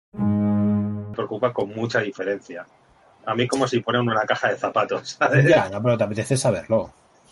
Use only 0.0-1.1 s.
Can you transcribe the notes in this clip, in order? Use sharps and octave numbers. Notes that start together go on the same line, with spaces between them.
G#2 G#3